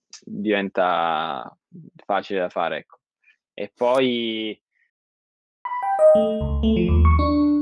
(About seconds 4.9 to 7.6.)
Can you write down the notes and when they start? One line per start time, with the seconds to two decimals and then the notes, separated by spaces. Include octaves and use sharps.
5.65 B5
5.83 G5
5.99 D#5
6.15 A3
6.41 C#2
6.63 A3
6.76 F3
6.88 D#2
7.05 C#6
7.19 D4